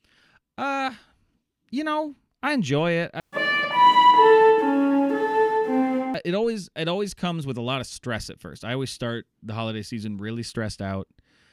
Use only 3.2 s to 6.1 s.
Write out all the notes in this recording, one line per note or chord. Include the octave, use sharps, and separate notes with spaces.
D5
B5
A4
C#4
A4
C4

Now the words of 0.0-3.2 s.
Uh, you know, I enjoy it.